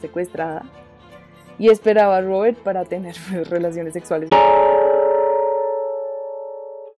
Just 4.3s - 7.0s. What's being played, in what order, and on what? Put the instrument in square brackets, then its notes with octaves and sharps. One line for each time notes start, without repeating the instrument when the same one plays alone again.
[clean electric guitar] G#4 A4 C#5 D5 G#5 A#5